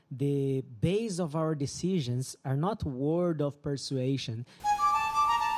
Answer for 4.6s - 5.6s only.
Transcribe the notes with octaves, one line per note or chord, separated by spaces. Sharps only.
G#5
D6
A5
D6
A#5
A5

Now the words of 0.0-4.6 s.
the base of our decisions are not word of persuasion,